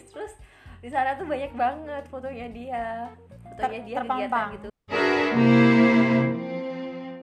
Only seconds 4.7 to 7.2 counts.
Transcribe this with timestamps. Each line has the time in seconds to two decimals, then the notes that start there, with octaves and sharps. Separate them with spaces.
4.90 D4 F#4 G#4 A#4 B4 E5
5.34 C3 A#3 E4 C5
6.24 F3 C4